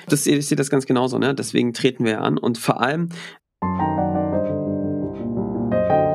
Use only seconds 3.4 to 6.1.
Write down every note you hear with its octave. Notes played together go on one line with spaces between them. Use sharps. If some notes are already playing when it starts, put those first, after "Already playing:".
F#2 A5 C6
D#3 G5 A#5
F#2 D5 F#5
D#3 D5 F#5
G2 C5 D#5
D3
G2
D3
C2
A#2
C2
A#2
F#2 C5 D#5
D3 D#5 G5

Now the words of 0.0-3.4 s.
Das ich sehe das ganz genauso. Ne? Deswegen treten wir an und vor allem